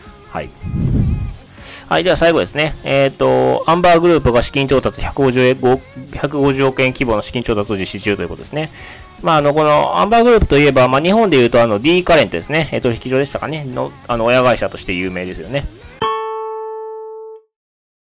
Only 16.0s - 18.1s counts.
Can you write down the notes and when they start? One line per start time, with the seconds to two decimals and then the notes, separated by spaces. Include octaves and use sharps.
16.02 A4 C#6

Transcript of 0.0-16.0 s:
はい。はい、では最後ですね。えっ、ー、と、アンバーグループが資金調達150 150億円規模の資金調達を実施中ということですね。まあ、あの、このアンバーグループといえば、まあ、日本で言うと、あの、D カレントですね。えー、取引き所でしたかね。の、あの、親会社として有名ですよね。